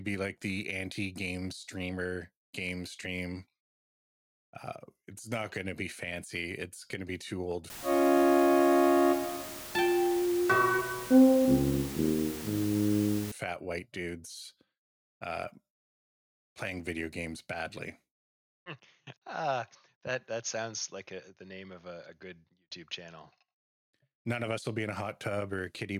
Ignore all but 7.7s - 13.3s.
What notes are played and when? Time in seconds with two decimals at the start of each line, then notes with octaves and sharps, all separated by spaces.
7.85 C#4 F4 C#5 D#5
9.75 F4 G5 A5
10.49 B2 F#4 E5
11.11 C4
11.48 C#2
11.96 D#2
12.45 G#2